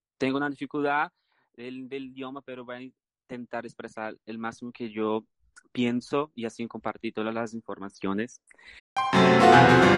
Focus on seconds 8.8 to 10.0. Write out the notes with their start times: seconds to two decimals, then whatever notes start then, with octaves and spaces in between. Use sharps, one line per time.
8.97 G5 C6
9.13 F#2 C3 F#3 A3 C4
9.39 B3 F4 F#4 A4 F5 F#5
9.52 B1 E2 C3 G#5 F#6 G6
9.69 F3 C4 F#4
9.82 G1 G3 F4 F5